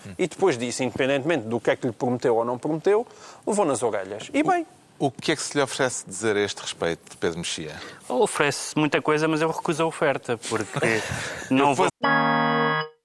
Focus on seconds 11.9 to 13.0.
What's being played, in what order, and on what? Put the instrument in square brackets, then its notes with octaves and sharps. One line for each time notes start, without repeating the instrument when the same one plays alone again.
[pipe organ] D#3 B5 G#6 [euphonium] A#3 [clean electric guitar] C#4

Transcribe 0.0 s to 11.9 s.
E depois disso, independentemente do que é que lhe prometeu ou não prometeu, levou nas orelhas. E bem. O que é que se lhe oferece dizer a este respeito, Pedro Mexia? Oferece muita coisa, mas eu recuso a oferta, porque não vou...